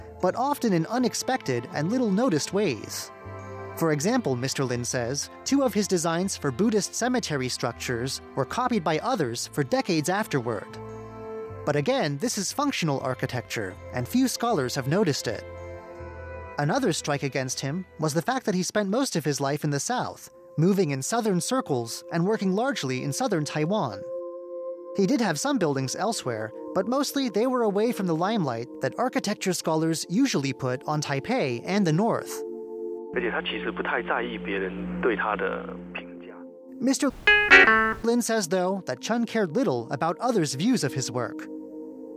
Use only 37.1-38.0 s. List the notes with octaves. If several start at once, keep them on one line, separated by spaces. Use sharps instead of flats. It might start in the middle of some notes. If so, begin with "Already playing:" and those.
G#4
C#4 F#4 G4 A#4
A3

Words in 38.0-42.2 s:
Lin says, though, that Chen cared little about others' views of his work.